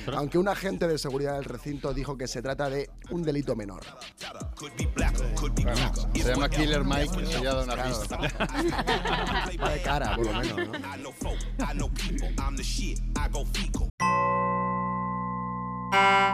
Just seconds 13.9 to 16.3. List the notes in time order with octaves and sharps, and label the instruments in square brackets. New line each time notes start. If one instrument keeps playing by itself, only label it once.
[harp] B1 [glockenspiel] A5 C6 B6
[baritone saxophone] G3 [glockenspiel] B5